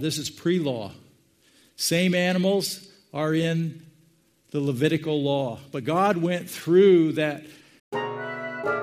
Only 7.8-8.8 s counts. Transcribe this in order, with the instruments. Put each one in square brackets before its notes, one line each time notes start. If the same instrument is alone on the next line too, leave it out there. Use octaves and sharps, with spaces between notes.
[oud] B2 D3 [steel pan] G#4 C5 A#5
[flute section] E5 B5 F#6
[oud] E2 A#2 D3 [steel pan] G#4 A4 D5 [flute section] E5 F6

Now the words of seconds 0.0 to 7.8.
This is pre law. Same animals are in the Levitical law. But God went through that,